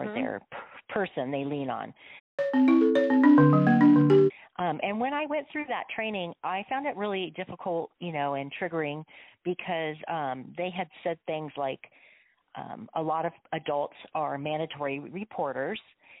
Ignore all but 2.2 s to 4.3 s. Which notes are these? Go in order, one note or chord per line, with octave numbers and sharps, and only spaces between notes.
C#5
C4
E4
A4
C#5
C4
D4
D3
F#3
A#3
D4
D3
G4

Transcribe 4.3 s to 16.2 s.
Um, and when I went through that training, I found it really difficult, you know, and triggering because um, they had said things like um, a lot of adults are mandatory reporters,